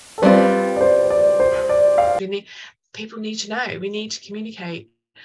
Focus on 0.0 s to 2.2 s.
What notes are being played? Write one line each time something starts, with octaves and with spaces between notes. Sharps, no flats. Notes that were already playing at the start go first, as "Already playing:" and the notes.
A4
G3 C4 F4 B4
D5
C5
D5
C5
D5
F5